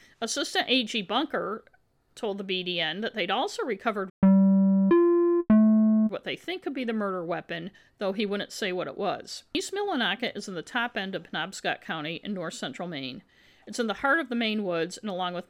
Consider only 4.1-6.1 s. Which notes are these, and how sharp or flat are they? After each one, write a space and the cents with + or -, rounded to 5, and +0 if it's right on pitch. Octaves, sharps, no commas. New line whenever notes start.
G3 -20
F4 -20
A3 -20